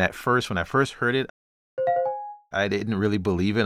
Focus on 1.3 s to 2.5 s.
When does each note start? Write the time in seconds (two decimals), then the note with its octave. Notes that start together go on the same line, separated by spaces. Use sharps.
1.78 C5
1.87 F5
1.96 C5
2.05 G#5